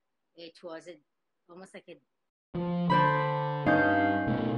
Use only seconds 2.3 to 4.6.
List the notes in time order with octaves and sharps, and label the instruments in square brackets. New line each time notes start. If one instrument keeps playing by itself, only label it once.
[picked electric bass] F3
[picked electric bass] D3 [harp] D4 C5 B5
[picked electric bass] G2 [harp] C#4 G6 [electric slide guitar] D#4 D#5 F5
[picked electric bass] B2 A3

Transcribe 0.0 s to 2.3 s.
it was a, almost like a